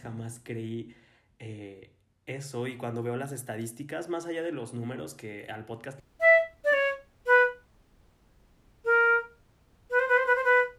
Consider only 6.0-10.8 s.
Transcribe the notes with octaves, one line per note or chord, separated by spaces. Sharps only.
E5
D5
C#5
B4
A#4
B4
C5
B4
C5
B4
C5
B4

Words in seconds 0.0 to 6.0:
Jamás creí eh, eso y cuando veo las estadísticas, más allá de los números, que al podcast